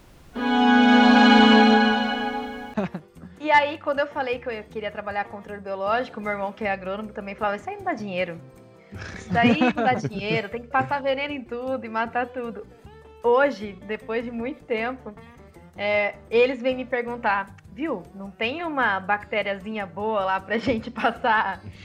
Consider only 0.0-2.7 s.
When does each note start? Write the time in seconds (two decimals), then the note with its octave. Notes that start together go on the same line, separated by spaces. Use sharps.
0.37 A3 B3 C#4 F#5 G#5